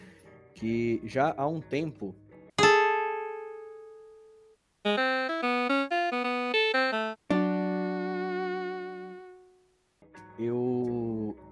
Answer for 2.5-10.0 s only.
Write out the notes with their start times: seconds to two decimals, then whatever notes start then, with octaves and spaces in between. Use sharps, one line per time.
2.58 G#4 A4
4.85 G#3
4.97 C4
5.29 E4
5.43 B3
5.69 C#4
5.91 F4
6.12 B3
6.24 B3
6.53 A4
6.74 C4
6.92 A3
7.30 F#3 D4 F#4